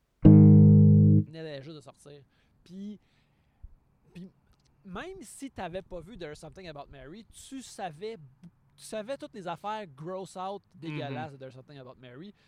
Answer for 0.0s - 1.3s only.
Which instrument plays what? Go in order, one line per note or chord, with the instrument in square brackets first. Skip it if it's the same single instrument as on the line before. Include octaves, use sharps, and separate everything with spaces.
[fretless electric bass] G#2 D#3